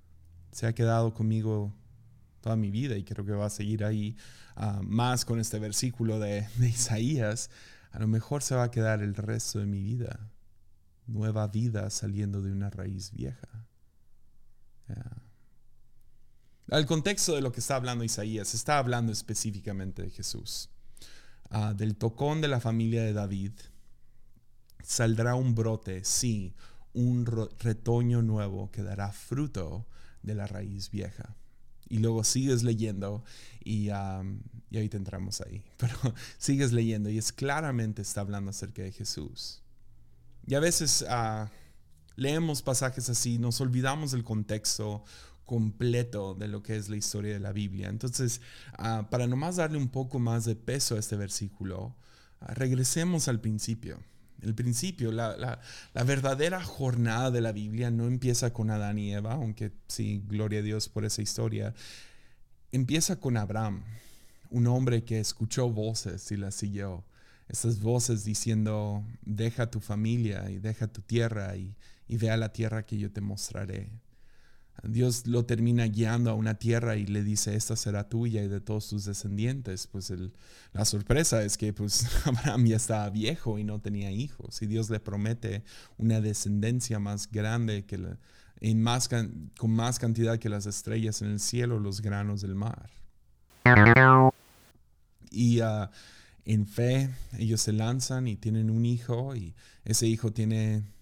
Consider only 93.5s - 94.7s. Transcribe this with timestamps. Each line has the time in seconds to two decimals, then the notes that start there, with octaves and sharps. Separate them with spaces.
93.66 B2
93.76 G#2
93.86 A#2
93.96 C3